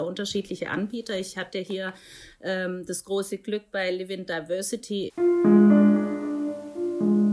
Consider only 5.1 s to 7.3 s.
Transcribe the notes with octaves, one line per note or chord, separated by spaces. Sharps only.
F4
G#3
D4
D4
D4
D4
F4
G#3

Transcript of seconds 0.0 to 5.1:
unterschiedliche Anbieter. Ich hatte hier ähm, das große Glück bei Live in Diversity